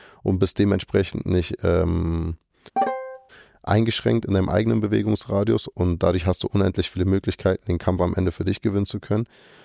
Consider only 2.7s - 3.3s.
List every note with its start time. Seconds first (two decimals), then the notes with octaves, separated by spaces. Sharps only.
2.76 G5
2.81 D5
2.86 C5